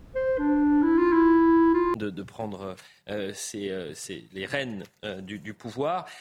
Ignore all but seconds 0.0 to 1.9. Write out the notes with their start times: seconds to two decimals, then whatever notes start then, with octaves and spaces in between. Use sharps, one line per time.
0.15 C5
0.38 D4
0.83 E4
0.98 F4
1.13 E4
1.74 F4